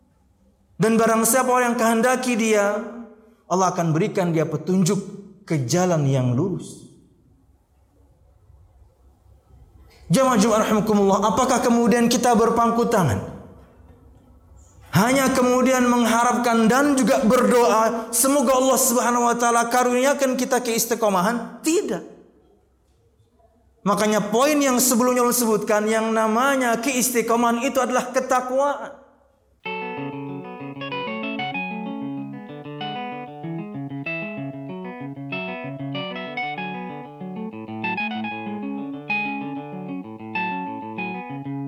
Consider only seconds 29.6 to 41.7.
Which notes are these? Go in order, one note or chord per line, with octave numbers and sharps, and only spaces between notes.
F#3 A4
B3
C#3
C#3
F#3
B3
C#3
C#3
C#5
F#3 B4
A3 C#5
C#4 E5
C#3 F#5
F#3 G#5
A3
C#4
C#3
G#3
B3
D3
D3
G#3 F#5
B3
D3
D3
E3
G#3
C#3
C#3
E3 E5
G#3
C#3
C#3
F#3
B3
C#3
C#3
F#3 E5
B3
C#3
C#3
F#3 D5
B3 E5
D3
F#5
D3
F#3 G#5
B3
D3
D3
F#3
A3
A2
A2
F#3 A5
A3 G#5
A2 F#5
G#5
A2
G#3
C#4
D3
D3
G#3 G#5
C#4
D3
D3
F#3
C#4
A2
A2
F#3 A5
C#4
A2
A2
F#3 G#5
B3
C#3
C#3